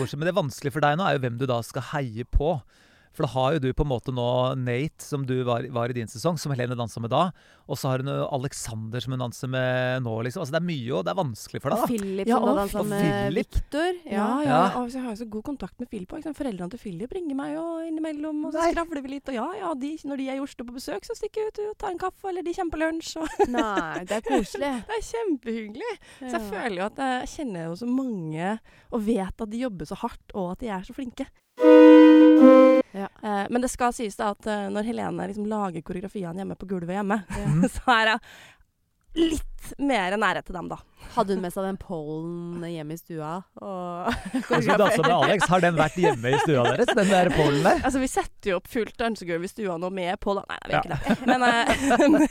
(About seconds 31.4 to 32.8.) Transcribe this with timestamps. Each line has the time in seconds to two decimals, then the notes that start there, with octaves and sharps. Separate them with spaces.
31.61 D#4 B4
32.39 C4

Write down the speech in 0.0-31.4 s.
koselig. Men det er vanskelig for deg nå er jo hvem du da skal heie på. For da har jo du på en måte nå Nate, som du var, var i din sesong, som Helene dansa med da. Og så har hun Alexander, som hun danser med nå, liksom. Altså Det er mye, og det er vanskelig for deg, da. Philip Ja, som da og dansa Philip. med Victor. Ja, Ja. ja. Ja. Og jeg har jo så god kontakt med Philip òg. Foreldrene til Philip ringer meg jo innimellom, og så Nei. skravler vi litt. Og ja, ja, de, når de er i Oslo på besøk, så stikker jeg ut og tar en kaffe, eller de kommer på lunsj. Og Nei, det er koselig. det er kjempehyggelig. Så jeg føler jo at jeg kjenner jo så mange, og vet at de jobber så hardt, og at de er så flinke.